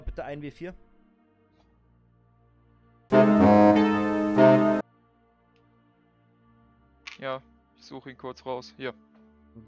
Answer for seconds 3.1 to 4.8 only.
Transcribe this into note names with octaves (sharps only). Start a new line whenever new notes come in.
C3 G#3 D#4 A4
F#2
G#2
G#3 D#4 A4
C3 G#3 D#4 A4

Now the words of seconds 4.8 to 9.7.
Ja, ich suche ihn kurz raus. Hier. Du